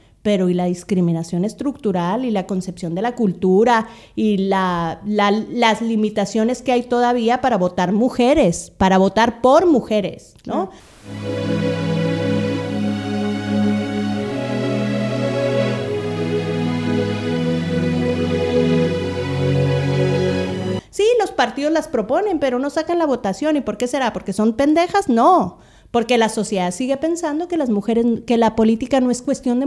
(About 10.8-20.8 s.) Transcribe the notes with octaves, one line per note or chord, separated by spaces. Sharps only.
G#2 E3 C#4 B4
G#2 G#3 C#4 F#5
B2 G#3 C#4 E5
C#5
B4
G#2 E3 B3 G#4
B4
F#2 E3 B3 B4
G#4
F#2 C#3 F#3 C#4 B4
G#5
G#2 F#3 B3 B5